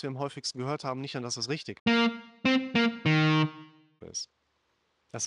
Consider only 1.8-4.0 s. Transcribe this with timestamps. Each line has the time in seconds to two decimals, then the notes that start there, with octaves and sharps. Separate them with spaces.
1.87 A#3
2.45 C4
2.75 A#3
3.06 D#3